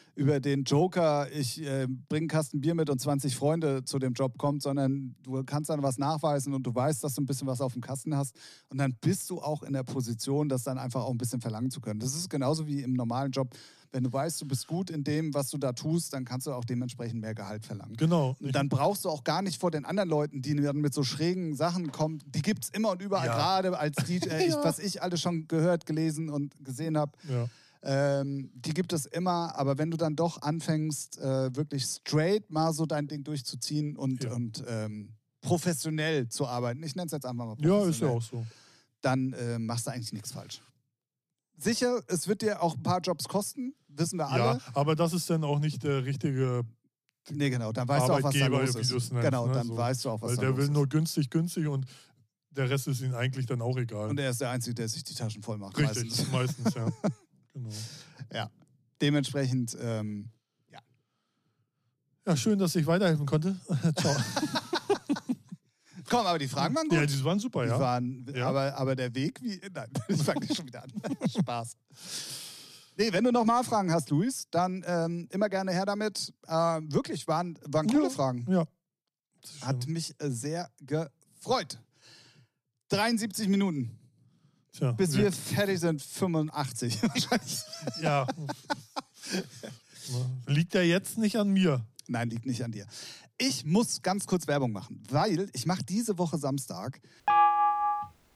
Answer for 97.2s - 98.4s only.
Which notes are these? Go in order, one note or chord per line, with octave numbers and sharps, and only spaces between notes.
G#5 D6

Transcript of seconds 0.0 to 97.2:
über den Joker, ich äh, bringe einen Kasten Bier mit und 20 Freunde zu dem Job kommt, sondern du kannst dann was nachweisen und du weißt, dass du ein bisschen was auf dem Kasten hast. Und dann bist du auch in der Position, das dann einfach auch ein bisschen verlangen zu können. Das ist genauso wie im normalen Job. Wenn du weißt, du bist gut in dem, was du da tust, dann kannst du auch dementsprechend mehr Gehalt verlangen. Genau. Und dann brauchst du auch gar nicht vor den anderen Leuten, die dann mit so schrägen Sachen kommen. Die gibt es immer und überall, Ja. gerade als DJ, ich, Ja. was ich alles schon gehört, gelesen und gesehen habe. ja. Ähm, die gibt es immer, aber wenn du dann doch anfängst, äh, wirklich straight mal so dein Ding durchzuziehen und, Ja. und ähm, professionell zu arbeiten, ich nenne es jetzt einfach mal ja, professionell, ist ja auch so. dann äh, machst du eigentlich nichts falsch. Sicher, es wird dir auch ein paar Jobs kosten, wissen wir alle. Ja, aber das ist dann auch nicht der richtige, Nee, genau, dann weißt du auch, was da los ist. nennst, genau, ne, dann so. weißt du auch, was weil da der los will ist. nur günstig, günstig und der Rest ist ihm eigentlich dann auch egal. Und er ist der Einzige, der sich die Taschen voll macht. Richtig, Meistens. meistens, ja. Genau. Ja. Dementsprechend, ähm, ja. Ja, schön, dass ich weiterhelfen konnte. Ciao. Komm, aber die Fragen waren gut. Ja, die waren super, die ja. waren, Ja. aber, aber der Weg, wie. Nein, ich fange schon wieder an. Spaß. Nee, wenn du noch mal Fragen hast, Luis, dann ähm, immer gerne her damit. Äh, wirklich, waren, waren coole Ja. Fragen. Ja. Hat mich äh, sehr gefreut. 73 Minuten, Tja, bis wir fertig sind, 85 wahrscheinlich. Ja. Liegt ja jetzt nicht an mir. Nein, liegt nicht an dir. Ich muss ganz kurz Werbung machen, weil ich mache diese Woche Samstag